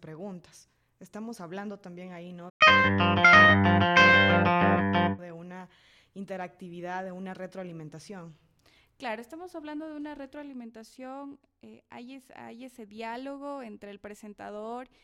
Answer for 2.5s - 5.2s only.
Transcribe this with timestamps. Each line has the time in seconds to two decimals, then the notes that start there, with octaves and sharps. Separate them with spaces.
2.62 D#5
2.68 G2 C5
2.84 G2
3.00 F3
3.17 F3
3.24 F5
3.33 G2 D#5
3.48 G2
3.65 F3
3.81 F3
3.97 G2 C5
4.13 G2
4.30 F3
4.46 F3
4.61 G2
4.78 G2
4.95 F3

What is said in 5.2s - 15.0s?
De una interactividad, de una retroalimentación. Claro, estamos hablando de una retroalimentación, eh, hay, es, hay, ese diálogo entre el presentador